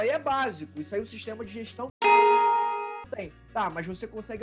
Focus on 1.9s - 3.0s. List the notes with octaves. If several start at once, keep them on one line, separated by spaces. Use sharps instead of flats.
G#4 A#4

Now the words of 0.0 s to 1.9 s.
aí é básico, isso aí o sistema de gestão